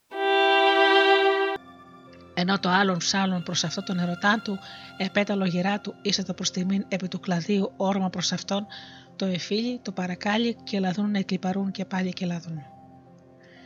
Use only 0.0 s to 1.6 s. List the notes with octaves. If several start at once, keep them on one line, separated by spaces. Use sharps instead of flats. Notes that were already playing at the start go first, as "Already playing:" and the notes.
E4 G4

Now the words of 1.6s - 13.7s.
ενώ το άλλον ψάλλον προς αυτό τον ερωτά του, επέταλο γυρά του ίστατο προς τιμήν επί του κλαδίου όρμα προς αυτόν, το εφήλι, το παρακάλι και λαδούν να εκλυπαρούν και πάλι και λαδούν.